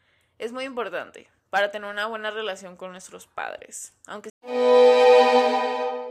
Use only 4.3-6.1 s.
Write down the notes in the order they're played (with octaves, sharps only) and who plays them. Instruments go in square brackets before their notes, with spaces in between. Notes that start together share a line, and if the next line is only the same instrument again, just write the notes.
[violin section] B3 A4 B4 D#5 G5